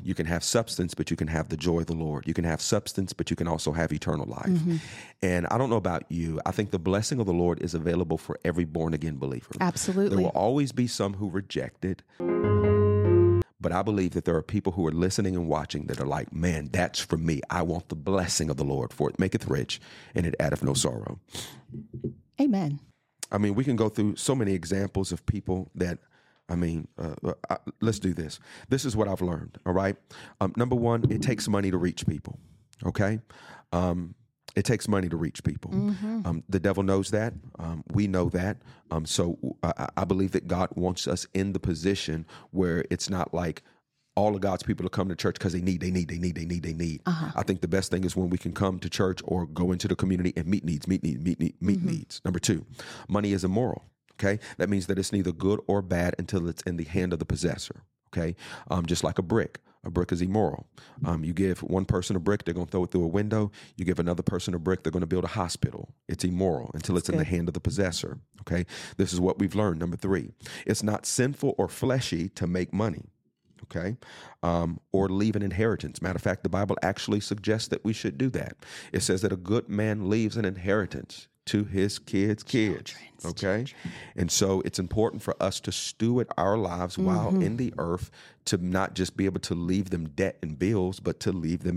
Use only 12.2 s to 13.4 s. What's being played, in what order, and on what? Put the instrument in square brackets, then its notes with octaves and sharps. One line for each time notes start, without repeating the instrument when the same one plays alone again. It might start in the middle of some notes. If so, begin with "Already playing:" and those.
Already playing: [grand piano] F3 C4
G#3
[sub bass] G#2 [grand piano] G#3
[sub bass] G2
F2
[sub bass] G2 [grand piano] G#3
[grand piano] F3